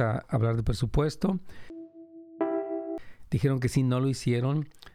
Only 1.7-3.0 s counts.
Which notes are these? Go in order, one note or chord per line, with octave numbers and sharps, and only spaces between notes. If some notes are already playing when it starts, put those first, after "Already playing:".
Already playing: E4
E4 G4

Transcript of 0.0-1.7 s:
a hablar de presupuesto.